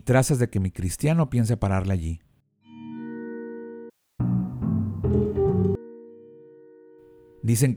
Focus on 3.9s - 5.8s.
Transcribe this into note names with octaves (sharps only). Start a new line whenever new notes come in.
B2 F#3 B3 D4
G2 E3 A3 C4
E2 B2 G#3 G#4
G#4
G4
G2 D#3 F#3 A#3 F#4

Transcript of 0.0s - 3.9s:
trazas de que mi cristiano piense pararle allí.